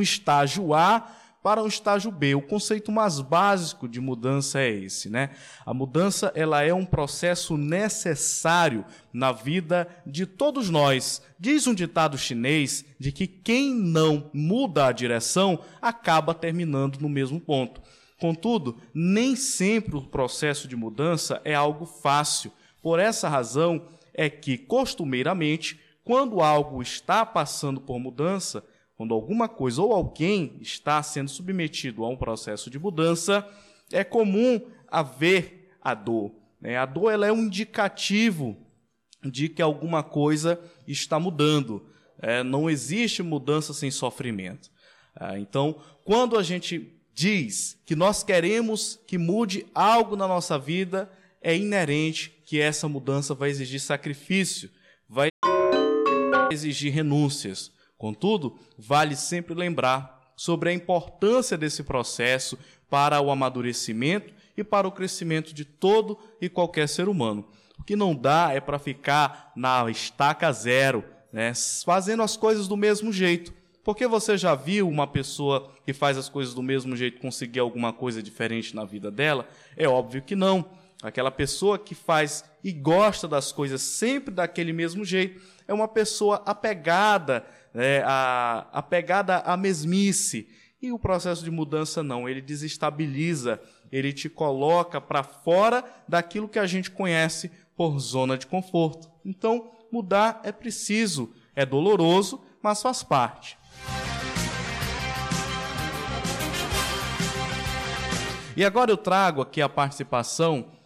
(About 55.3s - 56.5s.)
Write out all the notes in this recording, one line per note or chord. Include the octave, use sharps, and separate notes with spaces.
F4 F#4 C#5 D#5 C6
C#4 D#4 A4
C4 G#4 C#5 C#6
C5 G5 C#6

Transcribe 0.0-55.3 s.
estágio A para um estágio B. O conceito mais básico de mudança é esse, né? A mudança ela é um processo necessário na vida de todos nós. Diz um ditado chinês de que quem não muda a direção acaba terminando no mesmo ponto. Contudo, nem sempre o processo de mudança é algo fácil. Por essa razão é que, costumeiramente, quando algo está passando por mudança, quando alguma coisa ou alguém está sendo submetido a um processo de mudança, é comum haver a dor. Né? A dor ela é um indicativo de que alguma coisa está mudando. É, não existe mudança sem sofrimento. É, então, quando a gente diz que nós queremos que mude algo na nossa vida, é inerente que essa mudança vai exigir sacrifício, vai